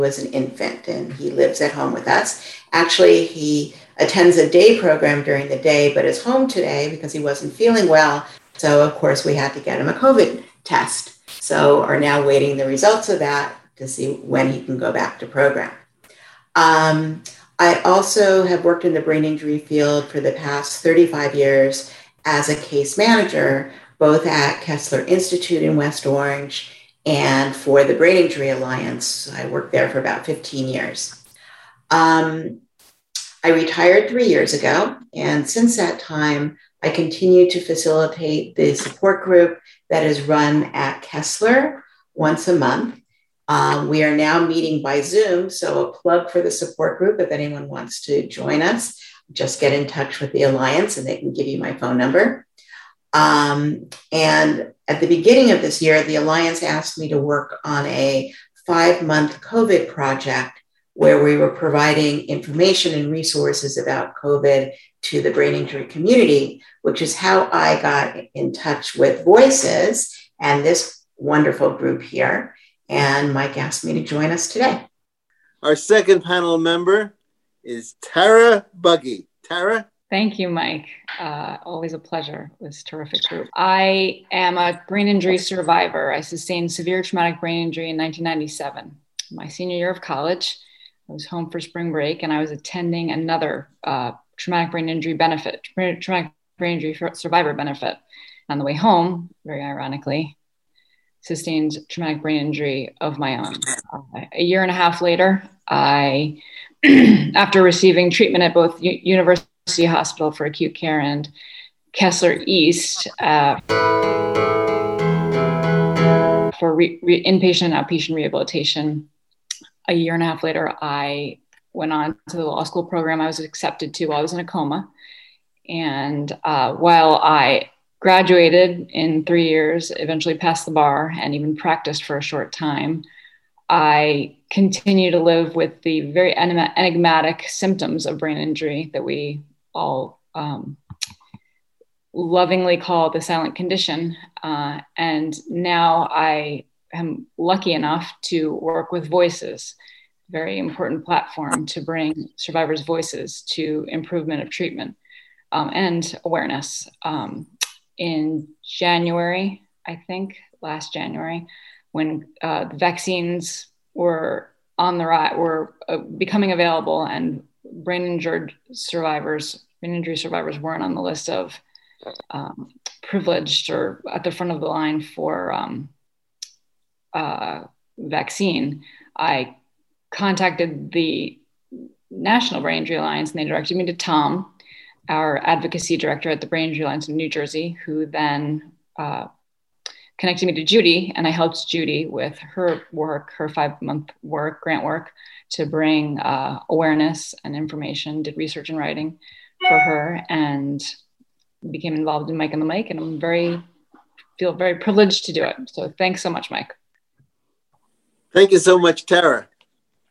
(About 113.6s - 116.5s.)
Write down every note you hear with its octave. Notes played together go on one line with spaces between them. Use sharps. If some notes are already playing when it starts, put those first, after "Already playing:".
A2 B4
G#3
A2
G#3
E2 C5
C3 E3 G#3
E2 B4
C3 E3 G#3